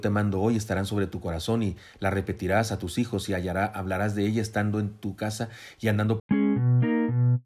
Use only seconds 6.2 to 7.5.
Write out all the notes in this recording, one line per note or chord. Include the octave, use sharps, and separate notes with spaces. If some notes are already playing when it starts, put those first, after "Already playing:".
G#3 C#4 G#4
B2
A#3 D#4 A#4
B2